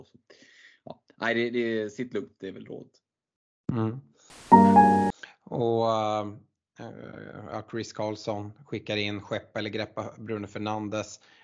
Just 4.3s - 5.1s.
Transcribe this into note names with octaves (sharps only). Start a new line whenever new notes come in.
G2 G3 A#3 A#5
G#5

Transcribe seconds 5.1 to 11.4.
Och uh, Chris Karlsson skickar in skeppa eller greppa Bruno Fernandes.